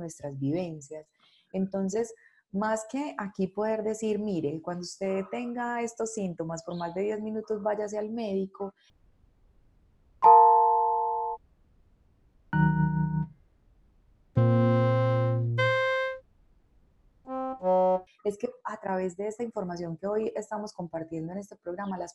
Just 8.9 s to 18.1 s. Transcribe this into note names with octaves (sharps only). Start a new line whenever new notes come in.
A#4 F5 A5 A#5 C6
D2 D#3 F#3 A#5 F#6
A#2 C4
C5
C4
F#3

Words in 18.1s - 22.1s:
es que a través de esta información que hoy estamos compartiendo en este programa, las